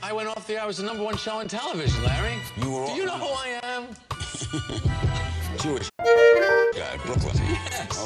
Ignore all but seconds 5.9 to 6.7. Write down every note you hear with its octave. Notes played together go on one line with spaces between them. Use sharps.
A#4 F5
A#4 D5
F4 D5
G4
A#4